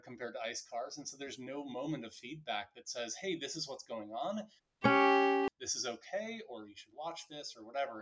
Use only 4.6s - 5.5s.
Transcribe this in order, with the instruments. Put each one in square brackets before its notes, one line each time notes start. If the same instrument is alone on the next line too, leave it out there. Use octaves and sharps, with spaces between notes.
[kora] C#4 C#5 [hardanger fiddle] G4